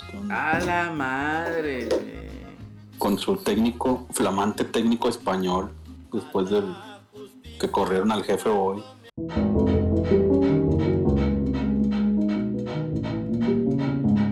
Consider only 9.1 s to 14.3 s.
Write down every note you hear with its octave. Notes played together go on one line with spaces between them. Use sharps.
E3
G#1
F1
F1
E3
G3
C#4
D#3
F#1
F#3
C#2
C#2
C3
G#3
G#3
G#3
D#4
B2
B3
D#3
A1
E3
A#2
G3
C#3
E2
G#2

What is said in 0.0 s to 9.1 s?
Con, ¡A la madre! Con su técnico, flamante técnico español, después del que corrieron al jefe hoy.